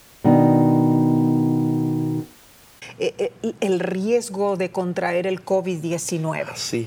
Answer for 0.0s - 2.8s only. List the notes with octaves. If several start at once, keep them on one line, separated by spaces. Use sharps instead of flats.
B2 D#3 D4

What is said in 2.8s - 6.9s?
eh, eh, el riesgo de contraer el COVID-19.